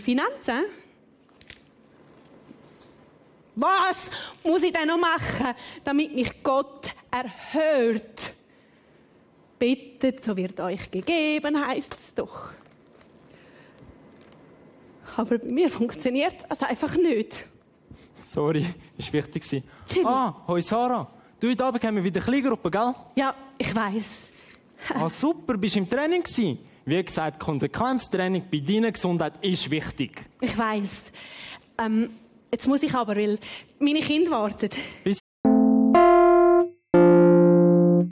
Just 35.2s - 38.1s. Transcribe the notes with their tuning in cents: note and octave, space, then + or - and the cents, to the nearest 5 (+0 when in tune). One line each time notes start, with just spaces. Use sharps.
A3 +0 C4 +0
F4 +0 E5 +0
F3 +0 D4 +0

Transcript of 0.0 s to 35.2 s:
Finanzen? Was muss ich denn noch machen, damit mich Gott erhört? Bittet, so wird euch gegeben, heißt es doch. Aber bei mir funktioniert das einfach nicht. Sorry, ist wichtig Chili. Ah, hoi Sarah. Du, heute Abend haben wir wieder eine Kleingruppe, gell? Ja, ich weiß. Ah, super, bist du im Training gewesen? Wie gesagt, Konsequenztraining bei deiner Gesundheit ist wichtig. Ich weiß. Ähm, jetzt muss ich aber, weil meine Kinder warten. Bis